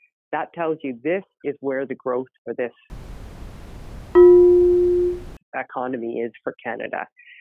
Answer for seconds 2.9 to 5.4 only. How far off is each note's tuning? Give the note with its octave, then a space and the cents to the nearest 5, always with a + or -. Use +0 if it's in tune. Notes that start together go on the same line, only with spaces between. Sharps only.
F4 +30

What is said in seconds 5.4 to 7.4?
economy is for Canada.